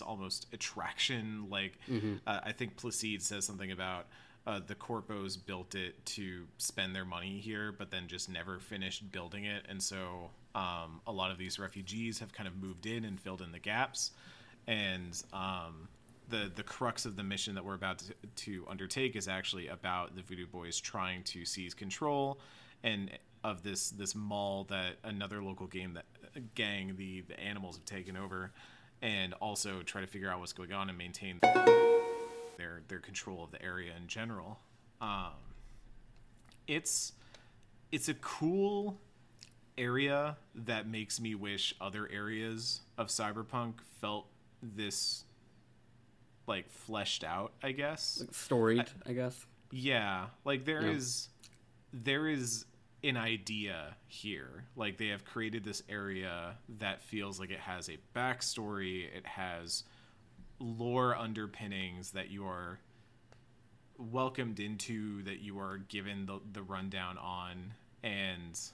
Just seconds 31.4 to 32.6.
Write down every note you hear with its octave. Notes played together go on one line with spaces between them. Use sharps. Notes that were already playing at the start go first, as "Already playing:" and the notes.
F#5
F#4
A#4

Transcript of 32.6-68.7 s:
their their control of the area in general. Um it's it's a cool area that makes me wish other areas of cyberpunk felt this like fleshed out i guess. Storied, I guess. yeah. Like there Yeah. is there is an idea here. Like they have created this area that feels like it has a backstory. It has lore underpinnings that you are welcomed into that you are given the, the rundown on. And